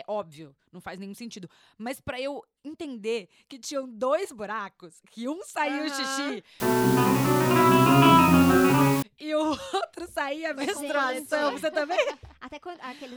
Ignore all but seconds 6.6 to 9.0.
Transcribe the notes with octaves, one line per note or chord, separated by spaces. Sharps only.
B2 A3
C2
B3
C2 C4
C#4
F#3 D4
B2 D#4
F4
E4
C2
E4
C#3 F4
E4
F2
D#4
F2
C#4
F#3 C4
C#4
C#3 D4
C#4